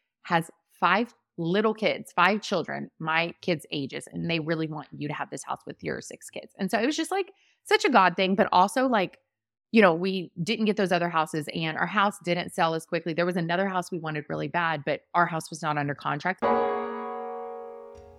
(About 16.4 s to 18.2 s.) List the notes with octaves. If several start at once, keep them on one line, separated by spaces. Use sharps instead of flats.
A#3 G#4 C#5 F#5 B5 C#6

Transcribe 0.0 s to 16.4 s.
has five little kids, five children, my kids' ages, and they really want you to have this house with your six kids. And so it was just like such a God thing, but also like you know, we didn't get those other houses and our house didn't sell as quickly. There was another house we wanted really bad, but our house was not under contract